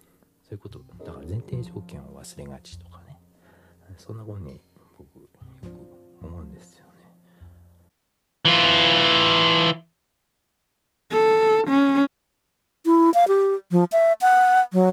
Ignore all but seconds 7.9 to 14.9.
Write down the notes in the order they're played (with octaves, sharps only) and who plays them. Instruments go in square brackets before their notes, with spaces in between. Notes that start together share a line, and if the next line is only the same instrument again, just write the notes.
[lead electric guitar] E3 F4
[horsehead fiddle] A4
C#4
[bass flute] E4
F5
G4
F3
E5
F#5
F#3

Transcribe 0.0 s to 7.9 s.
そういうことだから前提条件を忘れがちとかね。そんなことに僕よく思うんですよね。